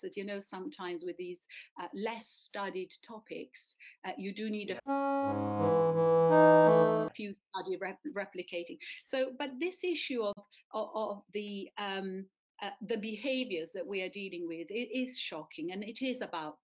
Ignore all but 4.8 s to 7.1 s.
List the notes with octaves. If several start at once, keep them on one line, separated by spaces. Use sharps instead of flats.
C#4
G#2
E3
E3
D#4
A3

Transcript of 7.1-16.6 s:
a few study rep replicating. So, but this issue of of, of the um, uh, the behaviors that we are dealing with it is shocking and it is about